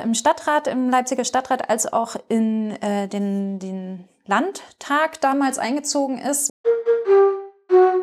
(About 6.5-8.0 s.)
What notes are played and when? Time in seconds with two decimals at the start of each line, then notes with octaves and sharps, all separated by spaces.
6.65 A#4
6.86 A#4
7.07 G4
7.70 F#4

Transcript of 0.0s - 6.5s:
im Stadtrat, im Leipziger Stadtrat, als auch in äh, den, den Landtag damals eingezogen ist.